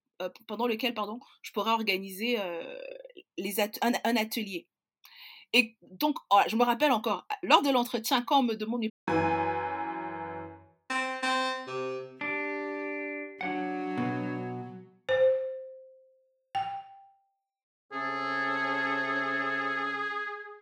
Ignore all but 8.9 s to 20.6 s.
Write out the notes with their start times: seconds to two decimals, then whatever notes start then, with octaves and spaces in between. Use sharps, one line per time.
9.07 F#2 E3 G#5
10.90 C4
11.23 C4
11.67 C3
12.21 D4 G4
13.41 F#3 D4 C#5 F#5
13.98 B2
15.09 C5
16.55 G5
17.92 C3 C4 C#4 G#4 A4